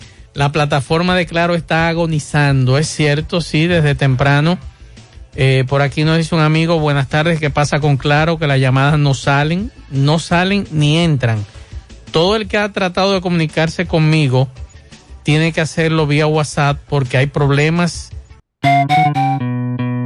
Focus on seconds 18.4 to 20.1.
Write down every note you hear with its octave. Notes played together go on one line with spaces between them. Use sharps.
C#3 F5
D3 F#5
D#3
D3
C#3 G5
B2
B2